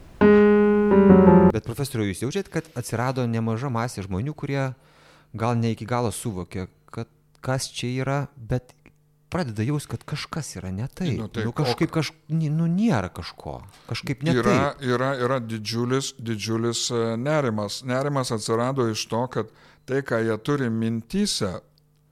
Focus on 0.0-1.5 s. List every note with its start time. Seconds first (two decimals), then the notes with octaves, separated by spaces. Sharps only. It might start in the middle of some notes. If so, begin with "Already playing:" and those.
0.21 G#3
0.91 G3
1.09 F#3
1.27 F3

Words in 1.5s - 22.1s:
Bet profesoriu, jūs jaučiat, kad atsirado nemaža masė žmonių, kurie gal ne iki galo suvokė, kad kas čia yra, bet pradeda jaus, kad kažkas yra ne taip. Nu, Nu, tai nu, kažkaip, kaž, nu, nėra kažko. Kažkaip ne Yra, taip. yra, yra didžiulis, didžiulis e, nerimas. Nerimas atsirado iš to, kad tai, ką jie turi mintyse